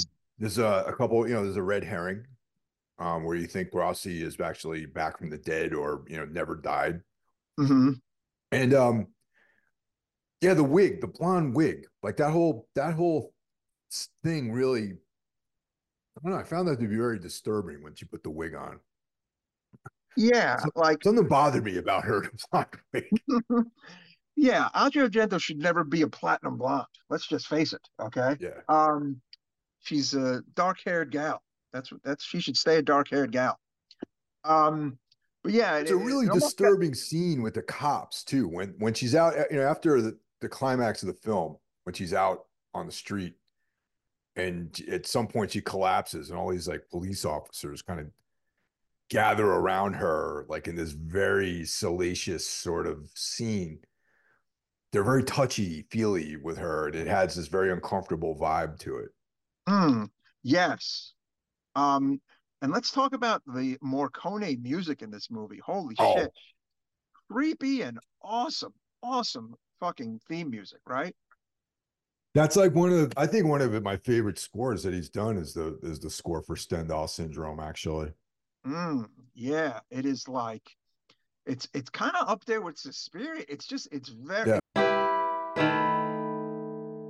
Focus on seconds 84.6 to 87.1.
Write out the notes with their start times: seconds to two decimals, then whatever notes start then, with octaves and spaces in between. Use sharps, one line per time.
84.76 E4 G4 B4
85.56 D#3 A3 E4 B4